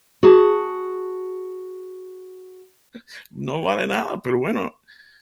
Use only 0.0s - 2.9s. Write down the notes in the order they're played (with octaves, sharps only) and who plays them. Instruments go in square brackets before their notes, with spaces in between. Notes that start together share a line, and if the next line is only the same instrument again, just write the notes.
[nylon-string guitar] F#4 G#4 A5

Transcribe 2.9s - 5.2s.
no vale nada, pero bueno,